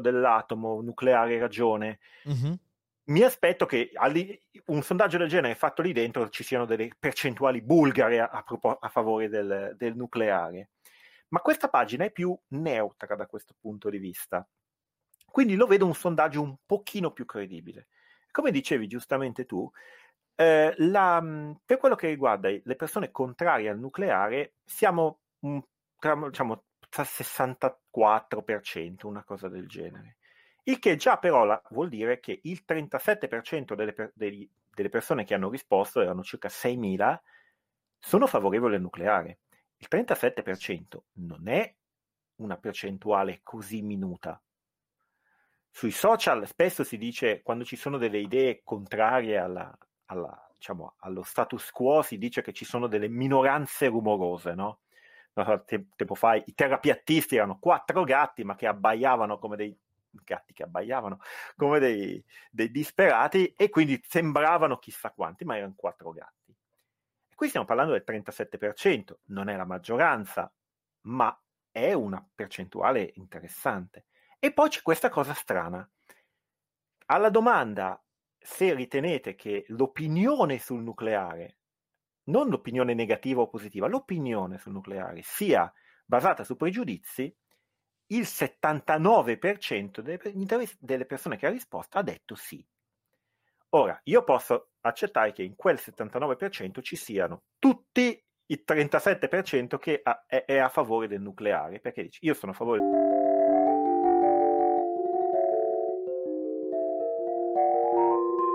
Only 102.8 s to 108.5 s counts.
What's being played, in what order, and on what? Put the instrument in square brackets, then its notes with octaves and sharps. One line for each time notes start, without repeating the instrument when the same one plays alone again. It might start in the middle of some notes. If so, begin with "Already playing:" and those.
Already playing: [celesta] D4 G4 F5
D4 E5
C5 F5
E5
G4
E5
D4 F#5
A4 G5
F4 G5
F4 F#5
D5 G5
A4 G5
F4 F#5
A4 F5
F#4
F5
F#4 F#5
F5
C#5 E5
A4
F#4
F#4
C5
D#4
A4
F#4
E5
C5
F5
A#4 E5
F4
F5
F4
D5 F#5
G5
A#4
G#5
F4 A#5
B4 C6
F#4
C6